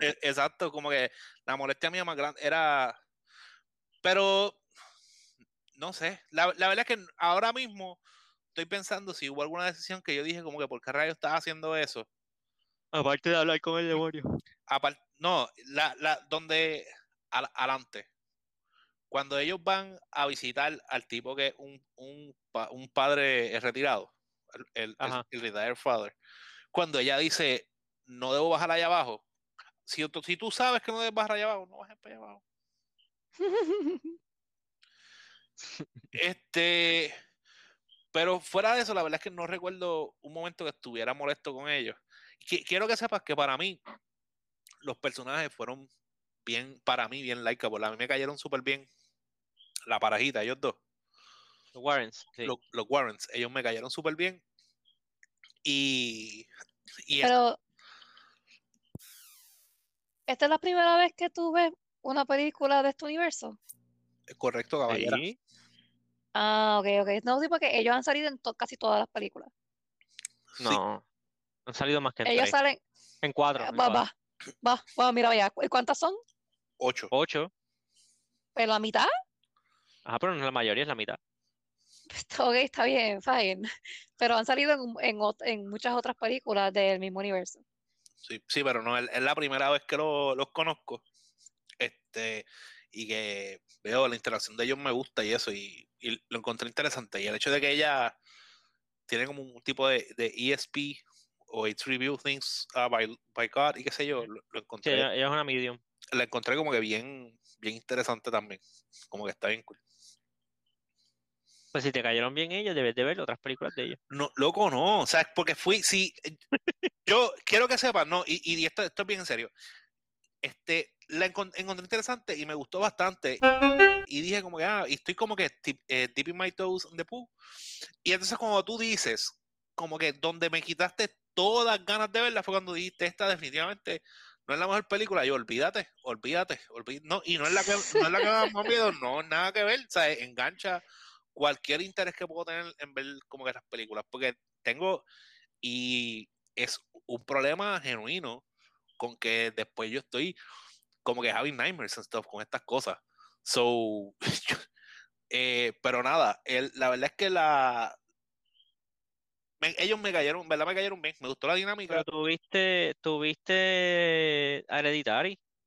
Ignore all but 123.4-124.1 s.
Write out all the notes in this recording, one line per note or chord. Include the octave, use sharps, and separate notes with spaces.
C4
C#4
G4